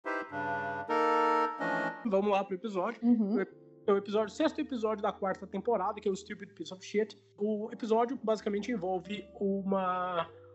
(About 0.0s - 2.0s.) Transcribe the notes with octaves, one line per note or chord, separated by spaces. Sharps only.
D#4 E4 G4 B4 C5 E5
G2 C#3 D4
A#3 D#4 A4 A#4
E3 F3 A3 C#4 D4 D#5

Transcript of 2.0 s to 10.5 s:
Vamos lá pro episódio. Uhum. O é o episódio, sexto episódio da quarta temporada, que é o Stupid Piece of Shit. O episódio basicamente envolve uma